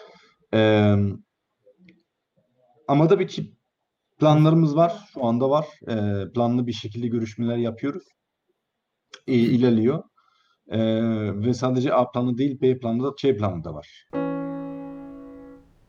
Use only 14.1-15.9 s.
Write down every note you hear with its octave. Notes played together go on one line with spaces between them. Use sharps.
E3 C#4